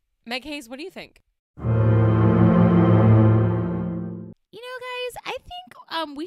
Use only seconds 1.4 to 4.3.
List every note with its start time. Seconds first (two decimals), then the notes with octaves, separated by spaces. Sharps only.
1.59 D#2 A2 F3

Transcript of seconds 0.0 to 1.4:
Meg Hayes, what do you think?